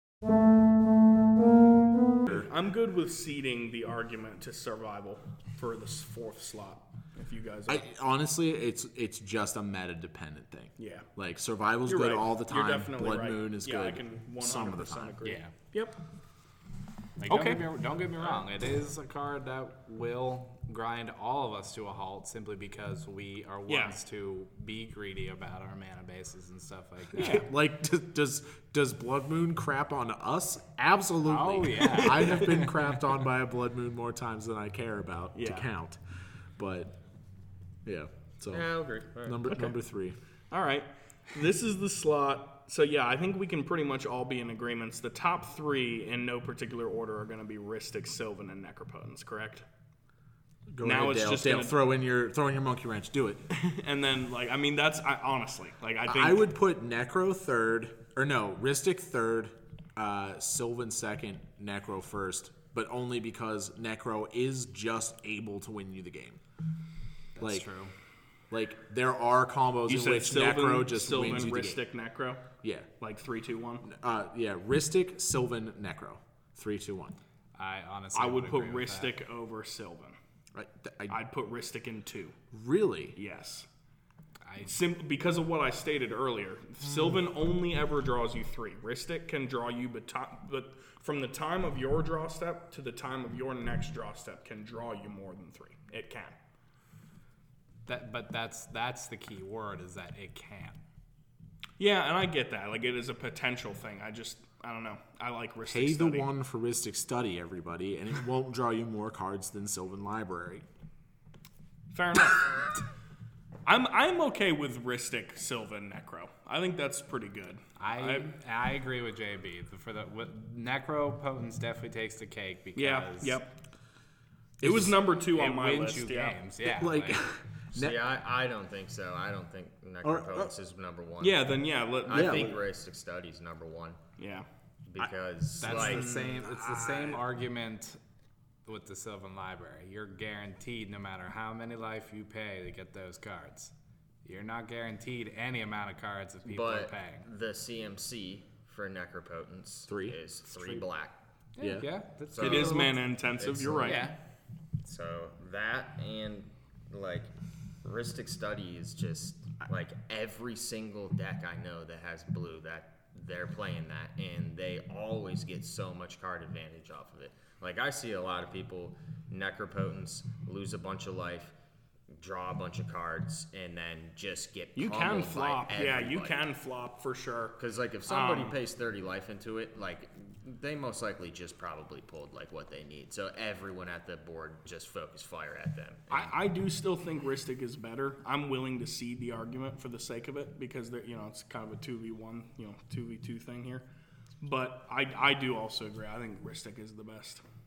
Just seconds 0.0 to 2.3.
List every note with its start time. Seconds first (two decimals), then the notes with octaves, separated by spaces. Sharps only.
0.25 A3
0.82 A3
1.39 A#3
1.95 B3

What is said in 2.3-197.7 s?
good. I'm good with ceding the argument to survival for the fourth slot. If you guys. I honestly, it's it's just a meta dependent thing. Yeah. like survival's You're good right. all the You're time. definitely Blood right. Moon is yeah, good I can 100% some of the time. agree. Yeah. Yep. Like, Okay. Don't get, me, don't get me wrong. It is a card that will grind all of us to a halt simply because we are ones Yeah. to be greedy about our mana bases and stuff like that. Like, does, does does Blood Moon crap on us? Absolutely. Oh, yeah. I have been crapped on by a Blood Moon more times than I care about to Yeah. count. But yeah, so Yeah, I'll agree. All right. number number three. All right. This is the slot. So yeah, I think we can pretty much all be in agreements. The top three, in no particular order, are going to be Rhystic, Sylvan, and Necropotence. Correct. Go Now ahead, it's Dale. just Dale, gonna- throw in your throw in your monkey wrench. Do it. And then like I mean that's I, honestly like I think I would put Necro third, or no, Rhystic third, uh, Sylvan second, Necro first, but only because Necro is just able to win you the game. That's like, true. like there are combos you in said which Sylvan, Necro just Sylvan, wins you the game. Rhystic, Necro, Yeah, like three, two, one. uh, yeah, Rhystic, Sylvan, Necro, three, two, one. I honestly I would put agree with that. Rhystic over Sylvan. I, I, I'd put Rhystic in two. really, Yes. I, Sim- because of what I stated earlier, Sylvan hmm. only ever draws you three. Rhystic can draw you, but, but from the time of your draw step to the time of your next draw step, can draw you more than three. It can. that, but that's that's the key word is that it can. Yeah, and I get that. Like it is a potential thing. I just, I don't know. I like Rhystic. pay the one for Rhystic Study, everybody, and it won't draw you more cards than Sylvan Library. Fair enough. I'm I'm okay with Rhystic, Sylvan, Necro. I think that's pretty good. I I, agree with JB. For the with, Necro Potence definitely takes the cake because yeah. Yep. It was number two on my list. you Yeah. games. Yeah, Like, See, I, I don't think so. I don't think Necropotence uh, is number one. Yeah. Then yeah. Let, I Yeah, think like- Rhystic Studies number one yeah. because That's like the same. It's the same argument with the Sylvan Library. You're guaranteed, no matter how many life you pay to get those cards, you're not guaranteed any amount of cards that people are but paying. the CMC for Necropotence Three. is three black. yeah. Yeah, that's So- It is mana intensive. You're right. Yeah, So that and like Rhystic Study is just like every single deck I know that has blue that they're playing that and they always get so much card advantage off of it. Like I see a lot of people Necropotence lose a bunch of life, draw a bunch of cards, and then just get You can flop. Yeah, you can flop for sure. Because like if somebody Um, pays thirty life into it, like they most likely just probably pulled like what they need. So everyone at the board just focused fire at them. I, I do still think Rhystic is better. I'm willing to cede the argument for the sake of it because you know it's kind of a two v one, you know, two v two thing here. But I, I do also agree. I think Rhystic is the best.